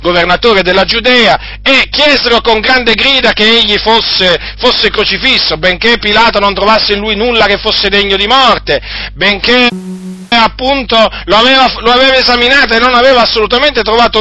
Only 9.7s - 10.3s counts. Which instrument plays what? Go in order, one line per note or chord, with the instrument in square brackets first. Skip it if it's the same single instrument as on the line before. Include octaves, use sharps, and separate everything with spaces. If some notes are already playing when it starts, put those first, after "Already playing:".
[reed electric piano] F#3